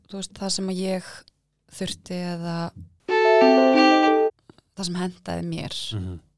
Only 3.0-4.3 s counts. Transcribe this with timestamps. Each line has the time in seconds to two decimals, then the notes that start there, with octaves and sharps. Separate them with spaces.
3.09 F#4 A4
3.25 E5
3.41 C4 G4
3.58 C5
3.74 D#4 G4
3.91 D#5
4.07 A4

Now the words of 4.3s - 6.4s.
það sem hendaði mér Mhm.